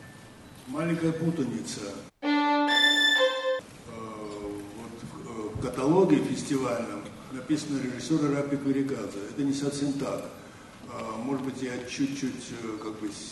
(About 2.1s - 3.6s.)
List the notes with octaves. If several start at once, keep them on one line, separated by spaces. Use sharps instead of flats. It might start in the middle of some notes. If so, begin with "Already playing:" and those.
D4
A6
C5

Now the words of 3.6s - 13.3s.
А, Вот в- в каталоге фестивальном написано режиссер Ираклий Кверикадзе. Это не совсем так. А, Может быть, я чуть-чуть э, как бы